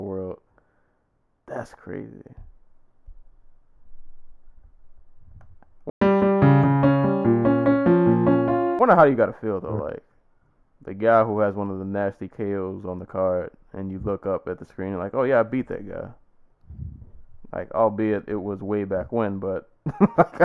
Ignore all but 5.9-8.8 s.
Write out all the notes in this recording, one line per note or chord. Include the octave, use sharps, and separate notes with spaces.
G3
G3
C#3
C#3
C#4
G3
A#2
C#4
C#4
F3
A#2
C#4
F4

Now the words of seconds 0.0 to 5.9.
world. That's crazy. I